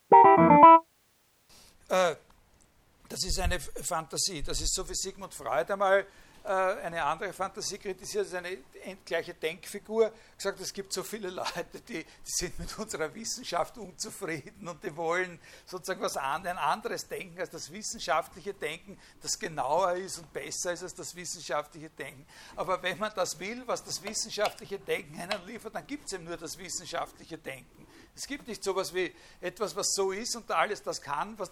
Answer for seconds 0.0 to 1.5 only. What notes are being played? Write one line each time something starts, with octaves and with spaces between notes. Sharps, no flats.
G4 A#4
E4 G4
F2 E3 A#3 E4
D4
E4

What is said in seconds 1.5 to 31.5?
Äh, das ist eine Fantasie. Das ist so wie Sigmund Freud einmal eine andere Fantasie kritisiert, ist eine gleiche Denkfigur, gesagt, es gibt so viele Leute, die, die sind mit unserer Wissenschaft unzufrieden und die wollen sozusagen was an, ein anderes Denken als das wissenschaftliche Denken, das genauer ist und besser ist als das wissenschaftliche Denken. Aber wenn man das will, was das wissenschaftliche Denken einen liefert, dann gibt es eben nur das wissenschaftliche Denken. Es gibt nicht so etwas wie etwas, was so ist und alles das kann, was